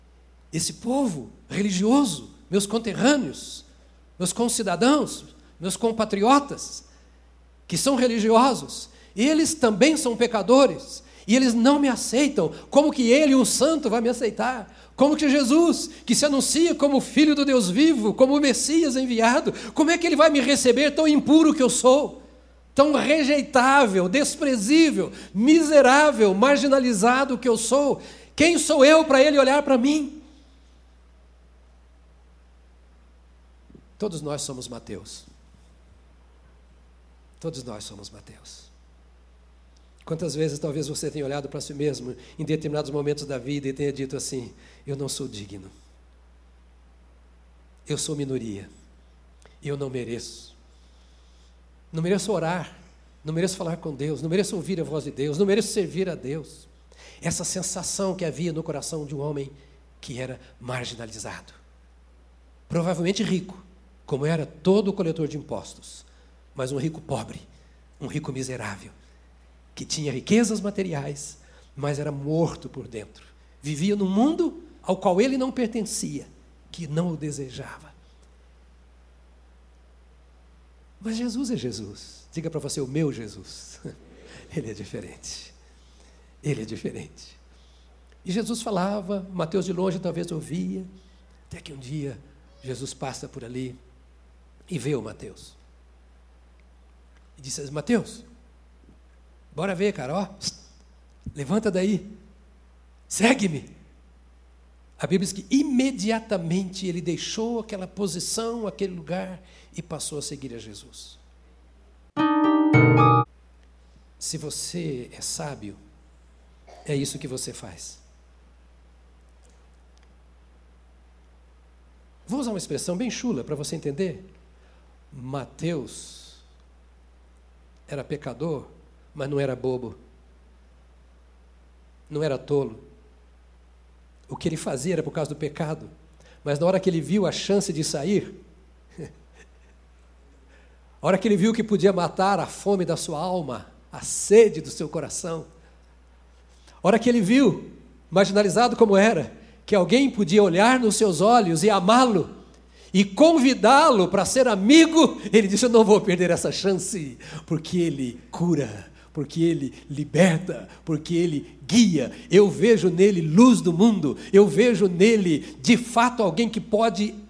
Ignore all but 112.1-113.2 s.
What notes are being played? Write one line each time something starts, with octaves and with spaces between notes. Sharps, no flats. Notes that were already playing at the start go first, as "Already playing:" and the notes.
D4 D#4
G4
G1 B2 A3 A#4 C#7
G#5 D6 D#6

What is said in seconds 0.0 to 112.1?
Esse povo religioso, meus conterrâneos, meus concidadãos, meus compatriotas, que são religiosos, eles também são pecadores, e eles não me aceitam. Como que ele, um santo, vai me aceitar? Como que Jesus, que se anuncia como filho do Deus vivo, como o Messias enviado, como é que ele vai me receber tão impuro que eu sou? Tão rejeitável, desprezível, miserável, marginalizado que eu sou? Quem sou eu para ele olhar para mim? Todos nós somos Mateus. Todos nós somos Mateus. Quantas vezes talvez você tenha olhado para si mesmo em determinados momentos da vida e tenha dito assim: Eu não sou digno. Eu sou minoria. Eu não mereço. Não mereço orar. Não mereço falar com Deus. Não mereço ouvir a voz de Deus. Não mereço servir a Deus. Essa sensação que havia no coração de um homem que era marginalizado. Provavelmente rico, como era todo coletor de impostos, mas um rico pobre, um rico miserável que tinha riquezas materiais, mas era morto por dentro. Vivia num mundo ao qual ele não pertencia, que não o desejava. Mas Jesus é Jesus. Diga para você, o meu Jesus. Ele é diferente. Ele é diferente. E Jesus falava, Mateus de longe talvez ouvia, até que um dia Jesus passa por ali e vê o Mateus. E disse: Mateus, Bora ver, cara, ó. Levanta daí. Segue-me. A Bíblia diz que imediatamente ele deixou aquela posição, aquele lugar e passou a seguir a Jesus.